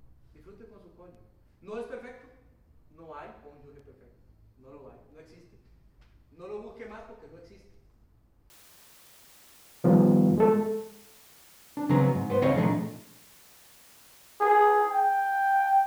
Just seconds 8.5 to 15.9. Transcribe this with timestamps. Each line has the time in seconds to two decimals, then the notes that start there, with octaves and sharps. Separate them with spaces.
9.84 D#3 F3 G3 B3 F4
10.38 G#3 A4
11.77 D4
11.89 C#3 F#3 B3 C4 A#5
12.15 G#2
12.30 B3 C5
12.42 C#2 C4 C5 C#5 D#5 F5
12.55 A#2 F3 G#3 A3 D4 D#4
14.40 G#4
14.90 G5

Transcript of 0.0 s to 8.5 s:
Disfrute con su cónyuge. No es perfecto. No hay cónyuge perfecto. No lo hay. No existe. No lo busque más porque no existe.